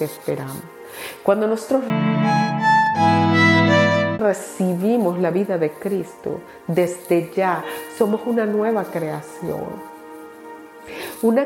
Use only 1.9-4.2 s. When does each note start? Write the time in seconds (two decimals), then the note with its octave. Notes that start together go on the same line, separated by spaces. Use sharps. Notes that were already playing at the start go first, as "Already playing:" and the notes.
Already playing: D3 F3 A3 E4
2.23 G#5
2.59 A5
2.95 G#2 E3 B3 E4 G#5
3.32 E5
3.68 D5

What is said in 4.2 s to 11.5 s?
recibimos la vida de Cristo, desde ya somos una nueva creación. Una